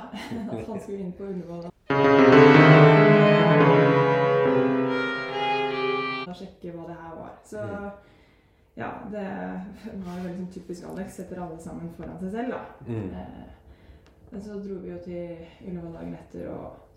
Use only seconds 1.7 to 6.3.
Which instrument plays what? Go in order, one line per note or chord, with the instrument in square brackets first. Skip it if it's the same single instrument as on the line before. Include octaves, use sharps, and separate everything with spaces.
[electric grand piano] C#3 [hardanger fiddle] D#5
[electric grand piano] C#3
C3
[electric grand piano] D3 [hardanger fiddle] E5
[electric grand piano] D#3
D3
G#3
[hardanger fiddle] D#5
[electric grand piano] E3
D3
[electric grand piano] C#3 [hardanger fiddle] B4
[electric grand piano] C3 [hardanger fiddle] B4
[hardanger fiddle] A#4
G#4
G4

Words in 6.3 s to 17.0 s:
og sjekke hva det her var. Så ja, det var veldig sånn typisk Alex. Setter alle sammen foran seg selv, da. Men så dro vi jo til Ullevål dagen etter, og